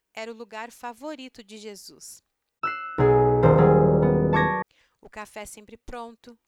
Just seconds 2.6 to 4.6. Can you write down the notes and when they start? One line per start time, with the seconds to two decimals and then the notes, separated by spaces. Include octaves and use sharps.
2.63 E6 F#6 C7
2.98 B1 G#4
3.43 D#1 C5
3.58 F#3 G3 G#4
4.02 B3
4.33 A5 C#6 D6 G#6 A#6